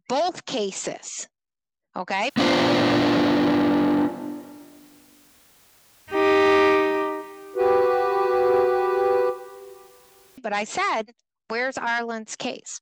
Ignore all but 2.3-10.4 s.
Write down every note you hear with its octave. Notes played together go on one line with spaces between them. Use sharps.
B3 D4 F4 C5
D#4 G4
F#4 G4 B4